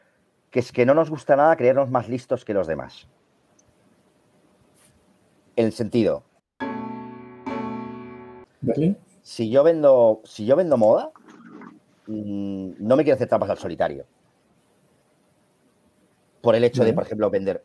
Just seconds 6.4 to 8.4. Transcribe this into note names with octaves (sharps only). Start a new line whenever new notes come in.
B2 A3 C#4 G#6
B2 A3 C#4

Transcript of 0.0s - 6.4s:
que es que no nos gusta nada creernos más listos que los demás. En el sentido,